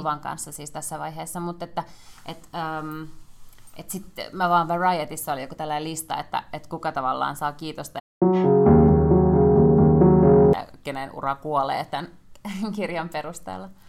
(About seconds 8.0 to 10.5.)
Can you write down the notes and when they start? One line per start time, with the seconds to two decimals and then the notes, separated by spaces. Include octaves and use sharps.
8.22 F#3
8.44 C#3
8.66 D#2
8.88 D#2
9.11 F#3
9.33 C#3
9.55 D#2
9.78 D#2
10.01 F#3
10.22 C#3